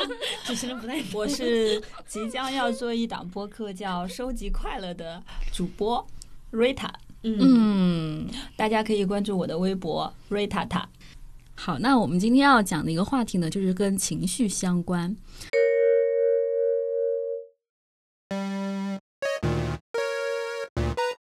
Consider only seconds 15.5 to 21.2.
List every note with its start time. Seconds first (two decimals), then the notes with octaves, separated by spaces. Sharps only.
15.53 A#4 C#5
18.31 G3
19.22 C#5 D#5
19.43 D2 A#2 D#3
19.94 A#4 C#5
20.77 D2 A#2
20.97 B4 A#5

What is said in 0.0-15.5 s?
主持人不太。我是即将要做一档播客叫《收集快乐》的主播瑞塔。嗯，大家可以关注我的微博瑞塔塔。好，那我们今天要讲的一个话题呢，就是跟情绪相关。